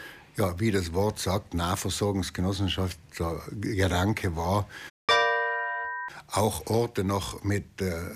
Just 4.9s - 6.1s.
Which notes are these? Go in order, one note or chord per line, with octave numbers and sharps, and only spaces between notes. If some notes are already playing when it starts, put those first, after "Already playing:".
A#4 D5 F5 B5 D6 G6 A#6